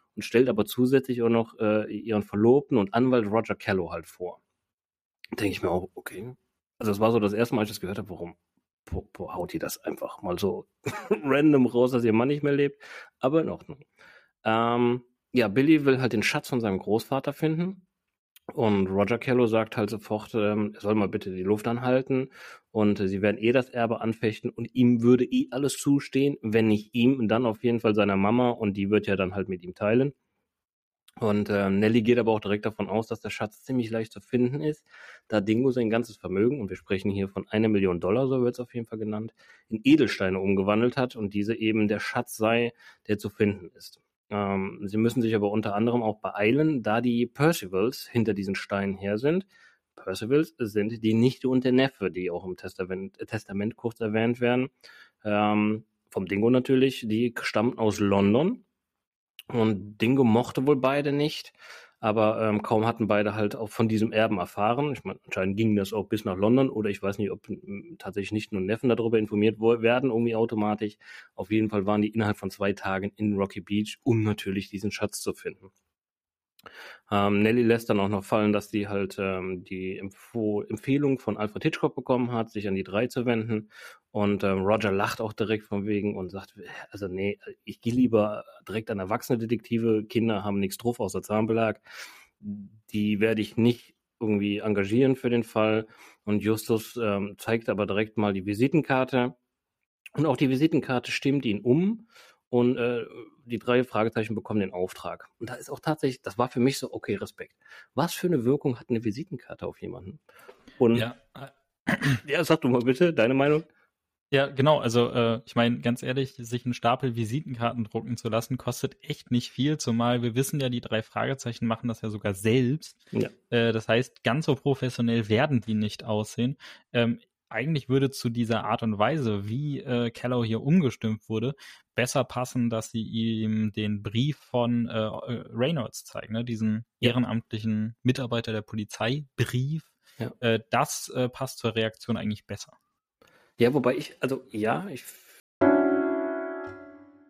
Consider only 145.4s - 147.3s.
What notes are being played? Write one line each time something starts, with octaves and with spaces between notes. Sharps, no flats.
C#4 D4 E4 F#4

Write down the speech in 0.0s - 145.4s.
Und stellt aber zusätzlich auch noch äh, ihren Verlobten und Anwalt Roger Kello halt vor. Denke ich mir auch, okay. Also das war so das erste Mal, als ich das gehört habe, warum haut die das einfach mal so random raus, dass ihr Mann nicht mehr lebt. Aber in Ordnung. Ähm, ja, Billy will halt den Schatz von seinem Großvater finden. Und Roger Kello sagt halt sofort, ähm, er soll mal bitte die Luft anhalten und äh, sie werden eh das Erbe anfechten und ihm würde eh alles zustehen, wenn nicht ihm, dann auf jeden Fall seiner Mama und die wird ja dann halt mit ihm teilen. Und äh, Nelly geht aber auch direkt davon aus, dass der Schatz ziemlich leicht zu finden ist, da Dingo sein ganzes Vermögen, und wir sprechen hier von einer Million Dollar, so wird es auf jeden Fall genannt, in Edelsteine umgewandelt hat und diese eben der Schatz sei, der zu finden ist. Ähm, sie müssen sich aber unter anderem auch beeilen, da die Percivals hinter diesen Steinen her sind. Percivals sind die Nichte und der Neffe, die auch im Testament, Testament kurz erwähnt werden. Ähm, vom Dingo natürlich, die stammen aus London und Dingo mochte wohl beide nicht, aber ähm, kaum hatten beide halt auch von diesem Erben erfahren. Ich meine, anscheinend ging das auch bis nach London oder ich weiß nicht, ob ähm, tatsächlich nicht nur Neffen darüber informiert werden, irgendwie automatisch. Auf jeden Fall waren die innerhalb von zwei Tagen in Rocky Beach, um natürlich diesen Schatz zu finden. Ähm, Nelly lässt dann auch noch fallen, dass sie halt ähm, die Info Empfehlung von Alfred Hitchcock bekommen hat, sich an die drei zu wenden. Und ähm, Roger lacht auch direkt von wegen und sagt, also nee, ich gehe lieber direkt an erwachsene Detektive. Kinder haben nichts drauf außer Zahnbelag. Die werde ich nicht irgendwie engagieren für den Fall. Und Justus ähm, zeigt aber direkt mal die Visitenkarte. Und auch die Visitenkarte stimmt ihn um und äh, die drei Fragezeichen bekommen den Auftrag. Und da ist auch tatsächlich, das war für mich so, okay, Respekt. Was für eine Wirkung hat eine Visitenkarte auf jemanden? Und ja, ja sag du mal bitte, deine Meinung? Ja, genau. Also äh, ich meine, ganz ehrlich, sich einen Stapel Visitenkarten drucken zu lassen, kostet echt nicht viel, zumal wir wissen ja, die drei Fragezeichen machen das ja sogar selbst. Ja. Äh, das heißt, ganz so professionell werden die nicht aussehen. Ähm, eigentlich würde zu dieser Art und Weise, wie äh, Kellow hier umgestimmt wurde, besser passen, dass sie ihm den Brief von äh, äh Reynolds zeigen, ne? diesen ehrenamtlichen Mitarbeiter der Polizei Brief. Ja. Äh, das äh, passt zur Reaktion eigentlich besser. Ja, wobei ich, also ja, ich